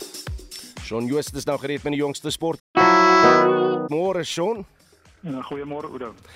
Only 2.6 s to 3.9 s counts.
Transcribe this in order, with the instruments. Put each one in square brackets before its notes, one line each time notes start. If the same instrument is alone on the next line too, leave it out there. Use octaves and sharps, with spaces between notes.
[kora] F3 F#3 [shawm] E4 [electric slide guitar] F#4
[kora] D#3 B3